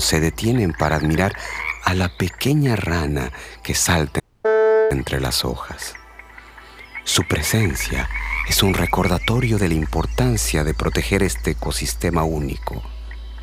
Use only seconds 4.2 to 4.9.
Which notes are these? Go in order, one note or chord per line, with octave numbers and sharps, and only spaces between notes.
A3